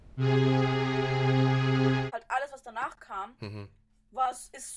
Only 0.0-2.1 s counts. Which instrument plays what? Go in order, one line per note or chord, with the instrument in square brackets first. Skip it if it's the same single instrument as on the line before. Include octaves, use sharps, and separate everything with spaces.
[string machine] C3 G#4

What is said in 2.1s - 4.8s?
halt alles, was danach kam, Mhm. war ist